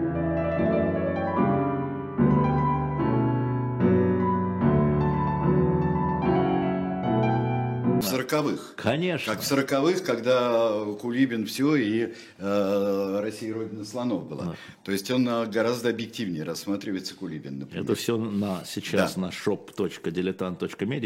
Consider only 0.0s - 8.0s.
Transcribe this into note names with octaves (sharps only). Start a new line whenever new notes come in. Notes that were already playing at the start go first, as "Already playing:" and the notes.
Already playing: E2 C#3 E3
D5
E5
D5
E5
D5
E5
F#2 E3 A3 D5
E5
D5
C#5
D5
G5
B5
C#3 G3 D4 D6
D2 D3 G3 B3
B5
G5
B5
B2 A3 C#4 E4
G2 F#3 B3 D4
B5
D2 D3 F#3 A3
A5
B5
A5
E2 D3 F#3 B3
A5
B5
A5
C#3 F#3 C#4 E4 G5
F#5
F#5
E5
B2 A3 E4 F#5
G5
C#3 F#3 B3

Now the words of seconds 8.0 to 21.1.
в 40-х. Конечно. Как в 40-х, когда Кулибин все, и э, Россия Родина слонов была. Да. То есть он э, гораздо объективнее рассматривается Кулибин, например. Это все на, сейчас да. на shop.diletant.media.